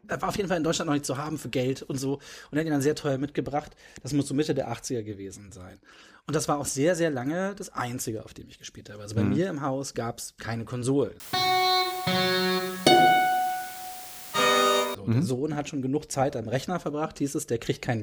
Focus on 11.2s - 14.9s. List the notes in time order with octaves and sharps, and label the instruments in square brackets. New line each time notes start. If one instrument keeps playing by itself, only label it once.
[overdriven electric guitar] F#4
F#3
[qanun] F#5
[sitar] G3 B3 [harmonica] A#3 D#5 A#5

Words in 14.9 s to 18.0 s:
So, Der Sohn hat schon genug Zeit am Rechner verbracht, hieß es, der kriegt keinen